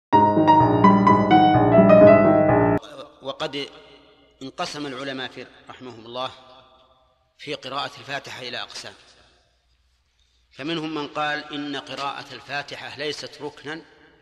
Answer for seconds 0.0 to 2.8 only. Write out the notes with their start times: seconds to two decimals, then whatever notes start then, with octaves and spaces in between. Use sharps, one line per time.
0.13 G#2 A#5
0.37 D#3
0.48 A#5
0.60 A#1
0.83 G3 B5
1.07 G#2 B5
1.31 D#3 F#5
1.54 A#1
1.72 E5
1.77 G3
1.89 D#5
2.01 G#2
2.07 E5
2.25 D#3
2.48 A#1